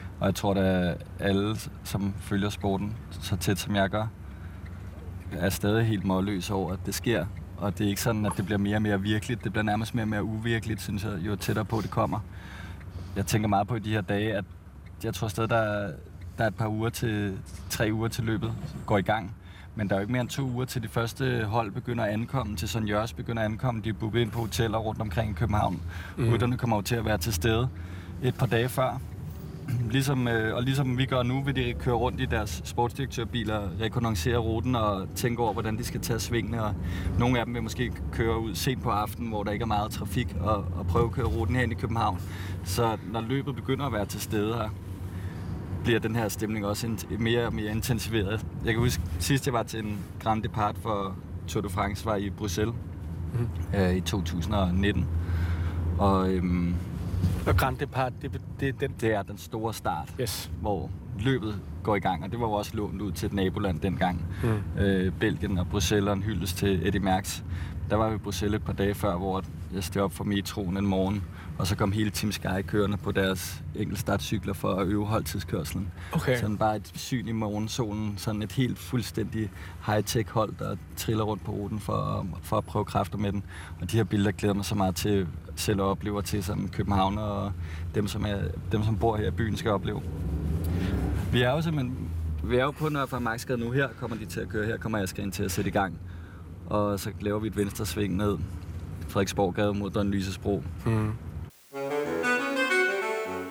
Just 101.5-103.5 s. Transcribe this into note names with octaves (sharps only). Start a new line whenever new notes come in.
C#3
D3
E2
B3
C#4
C5
F#4
G3
A3
F#2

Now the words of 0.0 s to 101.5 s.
Og jeg tror, at alle, som følger sporten så tæt som jeg gør, er stadig helt målløs over, at det sker. Og det er ikke sådan, at det bliver mere og mere virkeligt. Det bliver nærmest mere og mere uvirkeligt, synes jeg, jo tættere på det kommer. Jeg tænker meget på i de her dage, at jeg tror stadig, der er, der er et par uger til, tre uger til løbet går i gang. Men der er jo ikke mere end to uger til de første hold begynder at ankomme, til Son Jørs begynder at ankomme. De er booket ind på hoteller rundt omkring i København. Mm. Rytterne kommer jo til at være til stede et par dage før. Ligesom, øh, og ligesom vi gør nu, vil de køre rundt i deres sportsdirektørbiler, rekognoscere ruten og tænke over, hvordan de skal tage svingene. Og nogle af dem vil måske køre ud sent på aftenen, hvor der ikke er meget trafik, og, og prøve at køre ruten herind i København. Så når løbet begynder at være til stede her, bliver den her stemning også mere og mere intensiveret. Jeg kan huske, sidst jeg var til en Grand Depart for Tour de France, var i Bruxelles Mhm. øh, i 2019. Og øhm, Og Grand Depart, det, det er den... det er den store start, Yes. hvor løbet går i gang, og det var jo også lånt ud til et naboland dengang. Mm. Øh, Belgien og Bruxelles og en hyldest til Eddie Merckx. Der var vi i Bruxelles et par dage før, hvor jeg stod op for metroen en morgen, og så kom hele Team Sky kørende på deres enkeltstartcykler for at øve holdtidskørselen. Okay. Sådan bare et syn i morgensolen, sådan et helt fuldstændig high-tech hold, der triller rundt på ruten for, for at prøve kræfter med den. Og de her billeder glæder mig så meget til selv at opleve til, som København og dem, som, er, dem, som bor her i byen, skal opleve. Vi er jo simpelthen vi er jo på Nørre Marksgade nu. Her kommer de til at køre. Her kommer jeg skal ind til at sætte i gang. Og så laver vi et venstre sving ned Frederiksborggade mod Don Lyses Bro. Mm.